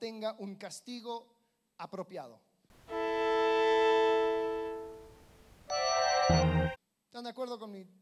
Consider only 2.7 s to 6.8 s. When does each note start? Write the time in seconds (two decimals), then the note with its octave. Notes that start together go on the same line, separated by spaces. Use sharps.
2.91 E4 A4
5.70 C5 D5 E5 F#5 G5 A#5
6.29 E2 D#3